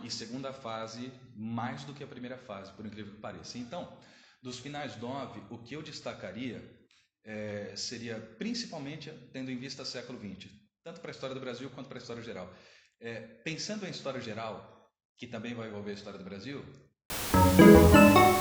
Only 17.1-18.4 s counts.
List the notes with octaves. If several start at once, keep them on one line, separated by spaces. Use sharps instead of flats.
F#2
E3 G#3
E2
G#2 D4 E6
F#4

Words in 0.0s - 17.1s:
E segunda fase, mais do que a primeira fase, por incrível que pareça. Então, dos finais 9, o que eu destacaria é, seria principalmente tendo em vista o século XX, tanto para a história do Brasil quanto para a história geral. É, pensando em história geral, que também vai envolver a história do Brasil,